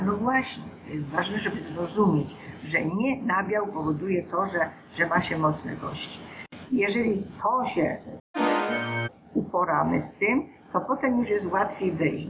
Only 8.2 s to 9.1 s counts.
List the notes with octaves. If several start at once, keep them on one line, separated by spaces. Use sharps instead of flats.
G#3 A#3 B3 D4 D#4 F4
A#2 G6 C#7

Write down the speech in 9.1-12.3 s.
uporamy z tym, to potem już jest łatwiej wyjść.